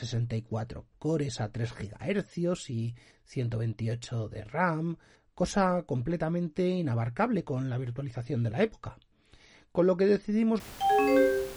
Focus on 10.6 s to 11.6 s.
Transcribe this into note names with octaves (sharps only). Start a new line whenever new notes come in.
G5
G#4
C#4
C5
G4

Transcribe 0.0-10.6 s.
64 cores a 3 GHz y 128 de RAM, cosa completamente inabarcable con la virtualización de la época con lo que decidimos